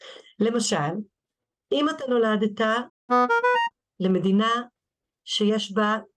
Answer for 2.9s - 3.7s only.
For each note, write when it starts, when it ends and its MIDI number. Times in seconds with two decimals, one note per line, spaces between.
3.10 3.24 59
3.29 3.38 70
3.43 3.55 71
3.55 3.66 82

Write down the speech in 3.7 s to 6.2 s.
למדינה שיש בה